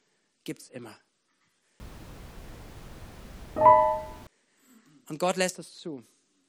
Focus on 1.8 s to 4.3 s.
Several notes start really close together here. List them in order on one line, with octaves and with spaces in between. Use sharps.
D#5 A5 B5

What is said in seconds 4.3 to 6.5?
Und Gott lässt das zu.